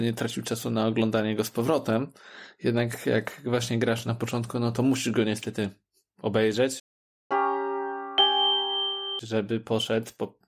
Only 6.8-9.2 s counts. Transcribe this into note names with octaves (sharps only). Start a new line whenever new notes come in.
C#4 G4 A#5
G4 G5 G#5 G7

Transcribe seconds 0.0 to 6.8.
nie tracił czasu na oglądanie go z powrotem. Jednak jak właśnie grasz na początku, no to musisz go niestety obejrzeć,